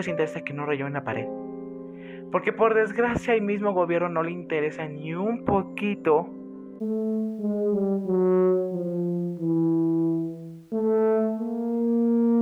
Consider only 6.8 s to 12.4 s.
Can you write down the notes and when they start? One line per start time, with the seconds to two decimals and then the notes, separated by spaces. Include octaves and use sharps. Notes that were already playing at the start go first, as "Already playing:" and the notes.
Already playing: A3
7.40 G#3
7.73 G3
8.06 F#3
8.72 F3
9.39 E3
10.72 A3
11.39 A#3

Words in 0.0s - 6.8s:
se interesa que no rayó en la pared. Porque por desgracia el mismo gobierno no le interesa ni un poquito